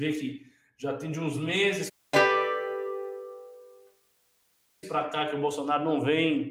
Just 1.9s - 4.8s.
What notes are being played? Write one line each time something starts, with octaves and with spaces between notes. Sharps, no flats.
G4 A4 B4 D5 G5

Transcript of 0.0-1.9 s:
vê que já tem de uns meses